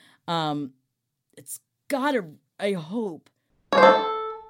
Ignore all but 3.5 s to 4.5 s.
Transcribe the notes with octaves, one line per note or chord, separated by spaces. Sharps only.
C#5
C5
A4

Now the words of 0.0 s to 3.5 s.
Um, it's gotta, I hope,